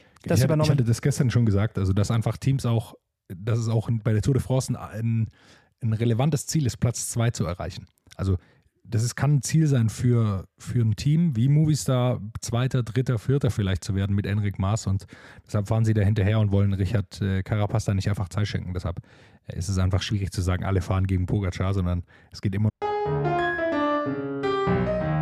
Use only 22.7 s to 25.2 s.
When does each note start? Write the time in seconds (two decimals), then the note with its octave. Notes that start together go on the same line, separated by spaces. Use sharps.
22.82 G#4
23.06 D2
23.25 F4
23.39 G#6
23.58 E4
23.72 D4
24.06 C#3
24.43 G4
24.67 B1
24.86 D#5
25.01 D#2